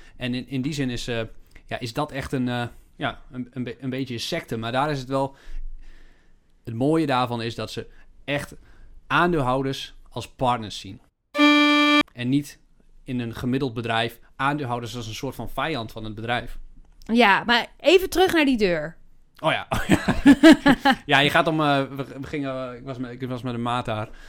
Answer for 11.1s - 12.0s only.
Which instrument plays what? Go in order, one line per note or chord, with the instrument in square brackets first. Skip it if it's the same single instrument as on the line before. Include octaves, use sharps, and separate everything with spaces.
[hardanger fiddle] D4